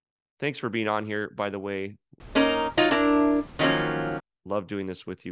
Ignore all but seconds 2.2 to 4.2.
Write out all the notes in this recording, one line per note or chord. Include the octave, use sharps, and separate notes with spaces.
A#3 C#4 D#4 A#4 A#5
F#3 D#4 F4
D4 E4 A#4
D#3 F3 F#3 A#3 C#4